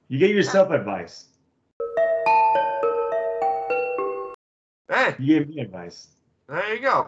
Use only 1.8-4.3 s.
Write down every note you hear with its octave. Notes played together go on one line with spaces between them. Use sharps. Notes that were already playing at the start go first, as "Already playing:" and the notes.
Already playing: A#4 C#5
E5
A5
C#5
A#4
E5
G5
B4
G4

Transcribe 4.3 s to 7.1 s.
hey, You gave me advice. There you go.